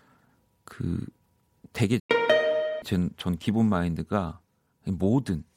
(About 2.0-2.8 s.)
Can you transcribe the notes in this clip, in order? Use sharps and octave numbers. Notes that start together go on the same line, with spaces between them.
A#4
D#5